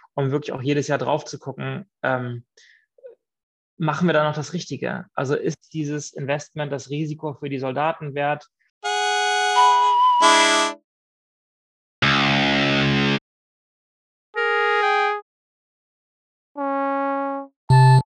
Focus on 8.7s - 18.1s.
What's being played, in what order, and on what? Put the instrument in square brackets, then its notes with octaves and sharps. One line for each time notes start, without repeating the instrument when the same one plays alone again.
[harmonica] G#4 F#5
[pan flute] B5
[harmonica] G#3 D4 E4
[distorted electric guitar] C#2
[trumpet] G#4 [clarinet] A#4
[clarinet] G5
[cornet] C#4
[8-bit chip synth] C3 [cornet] A5